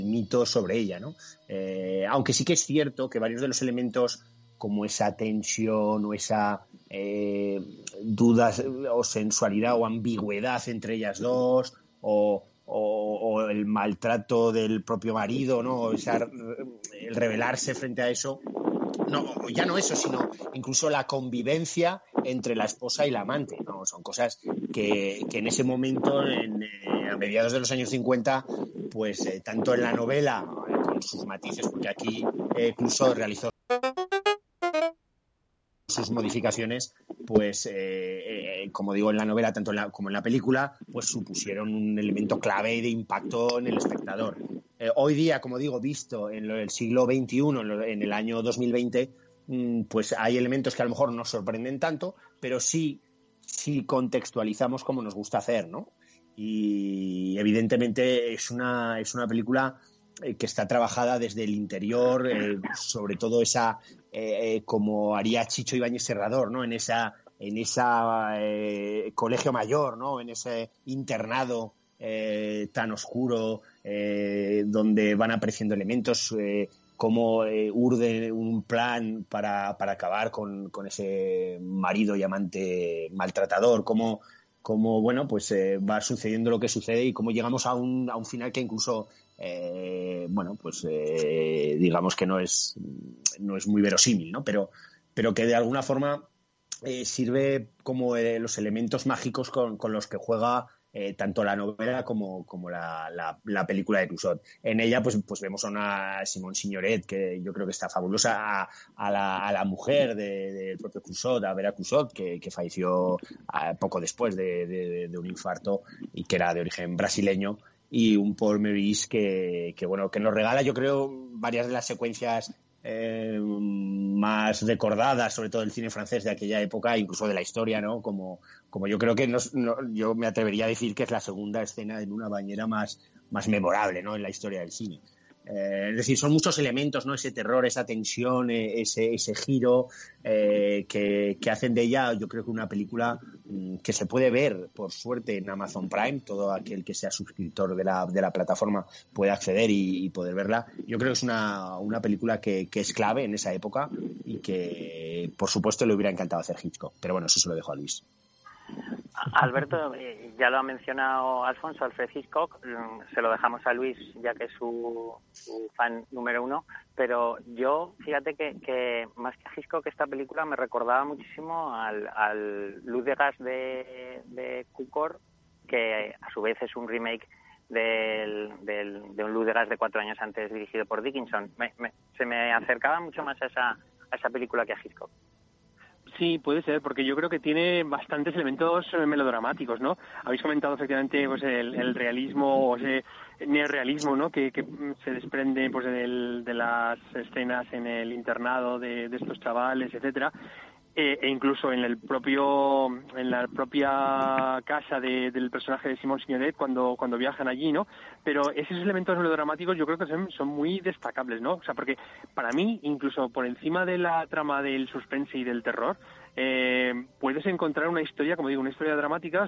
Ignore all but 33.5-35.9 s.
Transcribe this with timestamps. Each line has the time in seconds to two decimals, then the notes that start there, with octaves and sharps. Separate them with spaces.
33.70 B3
33.83 C4
33.97 F#4
34.12 G4
34.26 G#4
34.63 F4
34.74 D#4
34.82 E4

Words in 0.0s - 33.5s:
mito sobre ella, ¿no? Eh, aunque sí que es cierto que varios de los elementos como esa tensión o esa eh, duda o sensualidad o ambigüedad entre ellas dos o, el maltrato del propio marido, ¿no? O el rebelarse frente a eso, no, ya no eso, sino incluso la convivencia entre la esposa y la amante, ¿no? Son cosas que, en ese momento, en, eh, a mediados de los años 50, pues eh, tanto en la novela, eh, con sus matices, porque aquí incluso realizó